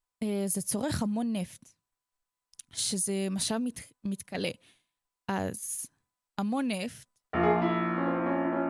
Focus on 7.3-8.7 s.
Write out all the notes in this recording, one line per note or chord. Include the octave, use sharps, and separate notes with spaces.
A#1 A#2 F3 F4
G#4
F4
E4
C#4
C4
E4
C#4
E4
C#4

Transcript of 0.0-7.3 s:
זה צורך המון נפט, שזה משאב מת, מתכלה. אז המון נפט